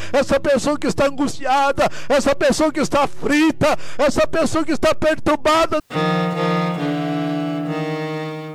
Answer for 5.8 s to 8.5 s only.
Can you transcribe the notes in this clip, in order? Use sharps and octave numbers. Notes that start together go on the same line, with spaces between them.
D#3 F3
D#3 F3
D3 E3
D#3